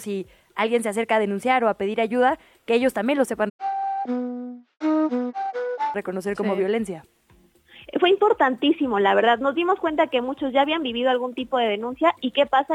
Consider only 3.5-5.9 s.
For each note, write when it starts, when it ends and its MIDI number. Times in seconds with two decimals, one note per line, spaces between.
3.61 4.06 79
4.07 4.53 59
4.82 5.09 63
5.10 5.30 59
5.34 5.50 79
5.54 5.77 71
5.79 5.89 81